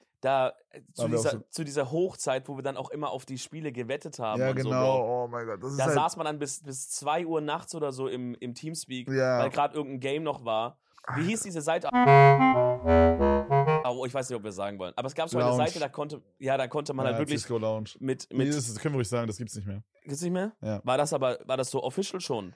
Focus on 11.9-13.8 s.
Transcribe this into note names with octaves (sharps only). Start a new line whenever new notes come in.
B3
C#3
C4
B2
E2
C#2
C#3
D#3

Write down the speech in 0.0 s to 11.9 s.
Da äh, zu dieser, so- zu dieser Hochzeit, wo wir dann auch immer auf die Spiele gewettet haben. ja, genau, So, oh mein Gott. Das ist Da halt, saß man dann bis, bis zwei Uhr nachts oder so im, im Teamspeak, Ja. weil gerade irgendein Game noch war. Wie hieß diese Seite?